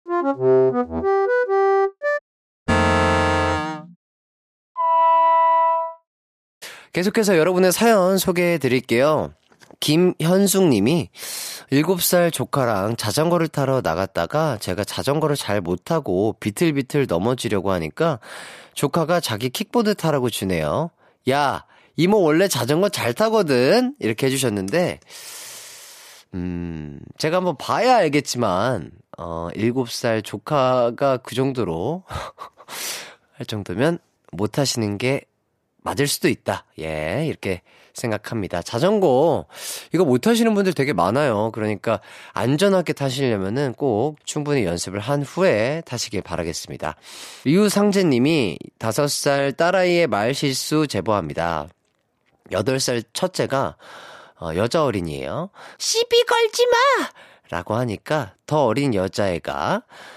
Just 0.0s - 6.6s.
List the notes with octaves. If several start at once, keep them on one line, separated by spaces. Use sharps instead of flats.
F4
C#4
C3
B3
E2
G4
B4
G4
D5
F2 D#3 F3 A3 A#3 A4 C5 E5
E5 B5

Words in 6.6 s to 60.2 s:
계속해서 여러분의 사연 소개해 드릴게요. 김현숙 님이 7살 조카랑 자전거를 타러 나갔다가 제가 자전거를 잘 못 타고 비틀비틀 넘어지려고 하니까 조카가 자기 킥보드 타라고 주네요. 야, 이모 원래 자전거 잘 타거든? 이렇게 해주셨는데, 음, 제가 한번 봐야 알겠지만, 어, 7살 조카가 그 정도로 할 정도면 못 하시는 게 맞을 수도 있다. 예, 이렇게 생각합니다. 자전거, 이거 못 하시는 분들 되게 많아요. 그러니까 안전하게 타시려면은 꼭 충분히 연습을 한 후에 타시길 바라겠습니다. 류상재 님이 5살 딸아이의 말 실수 제보합니다. 8살 첫째가 어, 여자 어린이에요. 시비 걸지 마! 라고 하니까 더 어린 여자애가